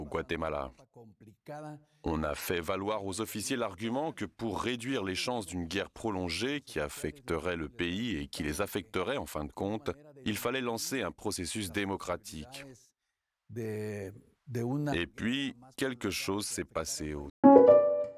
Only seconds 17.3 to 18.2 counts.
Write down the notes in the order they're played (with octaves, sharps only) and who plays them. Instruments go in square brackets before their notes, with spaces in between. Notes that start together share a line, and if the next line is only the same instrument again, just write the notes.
[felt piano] C#4
B4
D5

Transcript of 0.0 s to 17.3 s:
Guatemala. On a fait valoir aux officiers l'argument que pour réduire les chances d'une guerre prolongée qui affecterait le pays et qui les affecterait en fin de compte, il fallait lancer un processus démocratique. Et puis, quelque chose s'est passé au